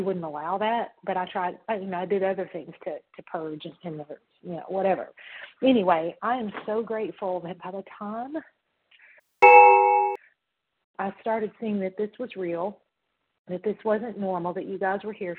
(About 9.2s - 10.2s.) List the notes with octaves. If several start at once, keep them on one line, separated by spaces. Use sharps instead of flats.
G4 B4 G#5 A#5 C#7 E7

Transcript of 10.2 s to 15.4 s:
I started seeing that this was real, that this wasn't normal, that you guys were here